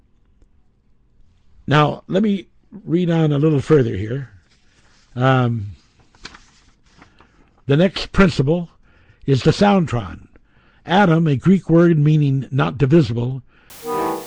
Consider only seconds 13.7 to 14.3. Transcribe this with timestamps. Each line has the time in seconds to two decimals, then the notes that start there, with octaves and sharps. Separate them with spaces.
13.81 D#3
13.85 B3
13.89 G3
13.93 E3
13.97 A3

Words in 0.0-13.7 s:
Now, let me read on a little further here. Um, the next principle is the soundtron. Atom, a Greek word meaning not divisible,